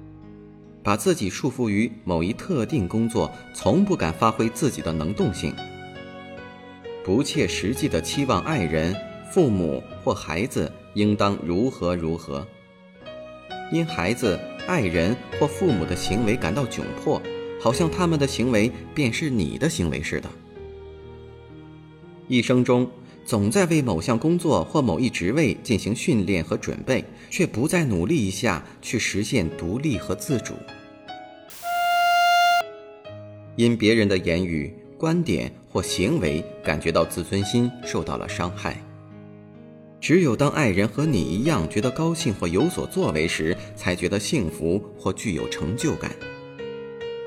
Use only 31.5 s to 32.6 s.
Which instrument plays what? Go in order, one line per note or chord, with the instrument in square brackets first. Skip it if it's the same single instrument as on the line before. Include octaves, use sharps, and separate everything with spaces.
[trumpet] F5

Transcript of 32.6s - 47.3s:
因别人的言语。观点或行为感觉到自尊心受到了伤害。只有当爱人和你一样觉得高兴或有所作为时，才觉得幸福或具有成就感。